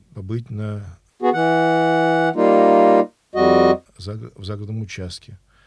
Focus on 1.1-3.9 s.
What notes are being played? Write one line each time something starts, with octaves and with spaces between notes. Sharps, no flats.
B3 F#4 G#4
E3 F#5
G3 A#3 D#4 F4
F2 G3 F#4 D#5